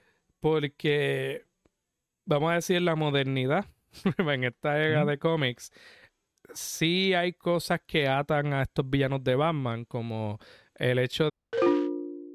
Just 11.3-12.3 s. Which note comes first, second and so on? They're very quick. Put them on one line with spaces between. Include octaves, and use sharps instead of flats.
A#4 C5 F4 D4